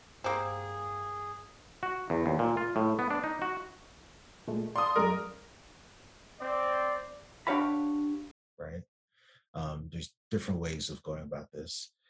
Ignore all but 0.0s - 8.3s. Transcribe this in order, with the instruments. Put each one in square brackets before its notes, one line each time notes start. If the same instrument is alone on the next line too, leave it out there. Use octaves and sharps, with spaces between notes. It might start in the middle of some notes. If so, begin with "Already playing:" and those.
[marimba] G2 [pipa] A#3 C4 [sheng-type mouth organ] G#4
[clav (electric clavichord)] F#4
E2
D#2
A#2
F4
A2
B3
D4
D#4
F#4
[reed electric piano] A#2 G#3 A3
[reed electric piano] D5 F5 A5 [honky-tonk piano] C6 D#6
[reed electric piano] F#2 G#3 D5 [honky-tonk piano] A#4
[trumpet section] C4 D5
[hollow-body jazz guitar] D4 G4 C#5 F5 F#5 B5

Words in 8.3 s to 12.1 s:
right? Um, there's different ways of going about this.